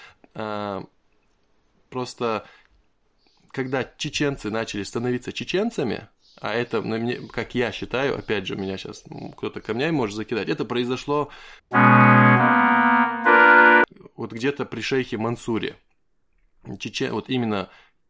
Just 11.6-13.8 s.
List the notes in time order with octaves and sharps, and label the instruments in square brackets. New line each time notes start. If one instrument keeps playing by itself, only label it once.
[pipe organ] B2 G#3 B3 C#4
A#3 B3
A#3 D4 F4 A#4 B4